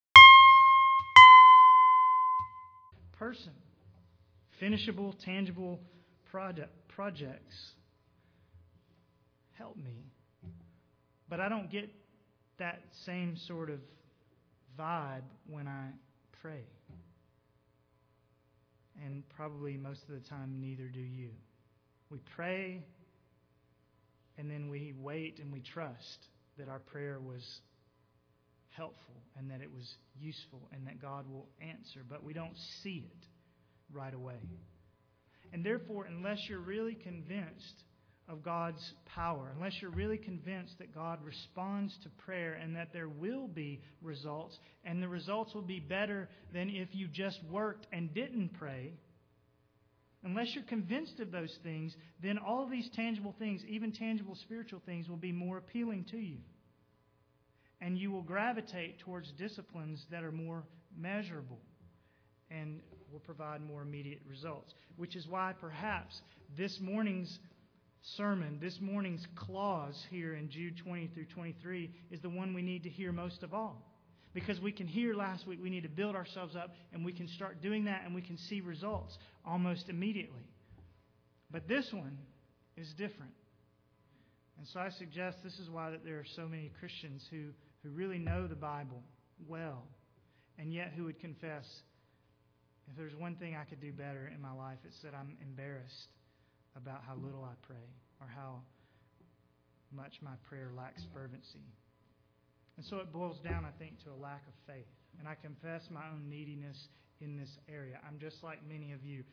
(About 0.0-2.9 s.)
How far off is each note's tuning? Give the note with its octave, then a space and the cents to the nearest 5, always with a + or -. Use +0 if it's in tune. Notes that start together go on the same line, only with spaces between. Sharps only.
C6 +35
C6 -40